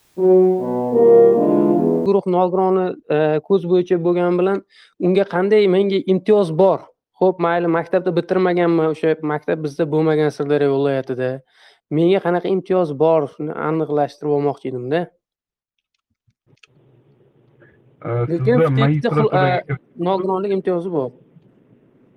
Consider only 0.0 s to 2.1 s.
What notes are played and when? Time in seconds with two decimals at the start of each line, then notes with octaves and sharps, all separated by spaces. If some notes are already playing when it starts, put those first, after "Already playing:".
0.18 F#3
0.60 B2 B3
0.93 D#2 B2 G3 A#3 F4 A#4
1.37 D3 E3 G#3 D4 F4
1.74 E2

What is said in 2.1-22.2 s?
guruh nogironi e, ko'z bo'yicha bo'lgani bilan unga qanday menga imtiyoz bor? Ho'p mayli maktabda bitirmaganman o'sha maktab bizda bo'lmagan sirdaryo viloyatida. Menga qanaqa imtiyoz bor? Shuni aniqlashtirib olmoqchi edimda lekin sizda bitta xil, magistraturaga e, nogironlik imtiyozi bor.